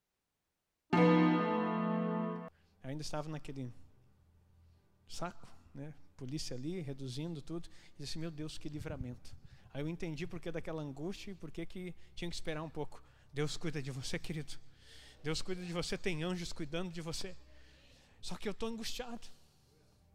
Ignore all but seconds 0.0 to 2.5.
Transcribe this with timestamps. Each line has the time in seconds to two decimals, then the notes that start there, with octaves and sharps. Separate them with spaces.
0.93 F3 B3 D#4
1.38 A3